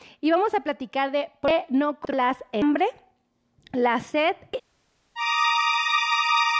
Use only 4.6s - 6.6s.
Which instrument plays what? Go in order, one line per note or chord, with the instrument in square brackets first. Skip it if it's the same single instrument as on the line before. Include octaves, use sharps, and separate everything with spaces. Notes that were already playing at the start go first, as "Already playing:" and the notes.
[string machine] A#5 D6 D#6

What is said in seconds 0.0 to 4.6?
y vamos a platicar de qué no las hambre la sed